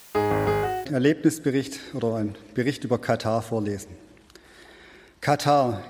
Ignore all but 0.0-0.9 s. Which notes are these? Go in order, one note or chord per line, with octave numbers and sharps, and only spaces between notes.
G#2 G#4
G#1
G#1 G#4
F#4